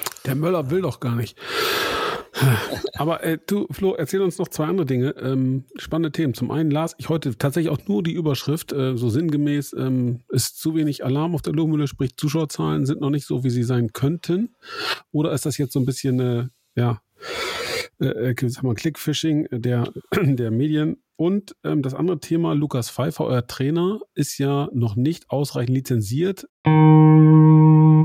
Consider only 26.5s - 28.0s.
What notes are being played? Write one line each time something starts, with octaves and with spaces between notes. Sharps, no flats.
D#3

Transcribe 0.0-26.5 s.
Der Möller will doch gar nicht. Aber äh, du, Flo, erzähl uns noch zwei andere Dinge. Ähm, spannende Themen. Zum einen las ich heute tatsächlich auch nur die Überschrift, äh, so sinngemäß, ähm, ist zu wenig Alarm auf der Lohmühle, sprich Zuschauerzahlen sind noch nicht so, wie sie sein könnten. Oder ist das jetzt so ein bisschen, äh, ja, äh, äh, sag mal, Clickfishing der, der Medien. Und ähm, das andere Thema, Lukas Pfeiffer, euer Trainer, ist ja noch nicht ausreichend lizenziert.